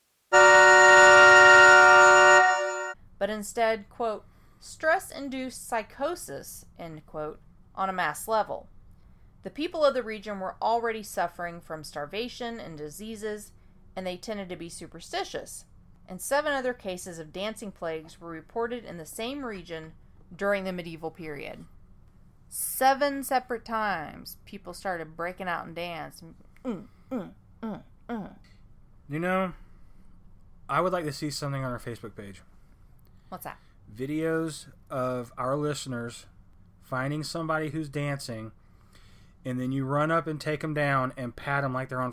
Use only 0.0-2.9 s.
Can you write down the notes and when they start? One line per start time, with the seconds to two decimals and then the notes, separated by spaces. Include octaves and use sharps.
0.33 F#4 D5 A#5 F6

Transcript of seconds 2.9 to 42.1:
but instead, quote, stress induced psychosis, end quote, on a mass level. The people of the region were already suffering from starvation and diseases, and they tended to be superstitious. And seven other cases of dancing plagues were reported in the same region during the medieval period. Seven separate times, people started breaking out and dance. Mm, mm, mm, mm. You know, I would like to see something on our Facebook page. What's that? Videos of our listeners finding somebody who's dancing, and then you run up and take them down and pat them like they're on